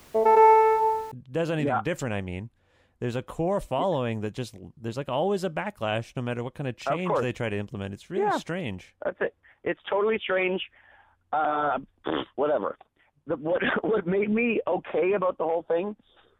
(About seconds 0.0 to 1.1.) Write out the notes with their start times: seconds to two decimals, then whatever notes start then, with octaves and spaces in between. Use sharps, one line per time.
0.14 A3
0.25 A4
0.36 A4